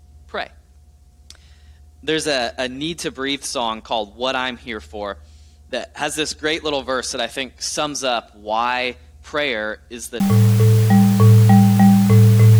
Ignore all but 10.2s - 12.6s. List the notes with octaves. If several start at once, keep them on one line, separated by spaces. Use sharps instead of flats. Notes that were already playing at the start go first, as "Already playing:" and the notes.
Already playing: G3
A2
A2
G3
A2
G3
G3
A2
A2